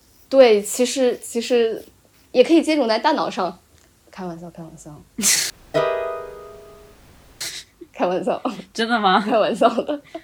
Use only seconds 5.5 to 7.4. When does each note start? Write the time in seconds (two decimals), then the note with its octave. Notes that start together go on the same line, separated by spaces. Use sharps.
5.74 G4 G#4 A#4 B4 D#5 E5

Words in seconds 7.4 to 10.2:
开玩笑，真的吗？开玩笑的。